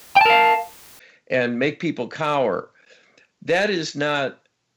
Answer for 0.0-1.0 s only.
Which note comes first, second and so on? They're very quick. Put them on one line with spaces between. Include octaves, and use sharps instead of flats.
G5 A5 A#4 F5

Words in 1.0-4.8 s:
and make people cower. That is not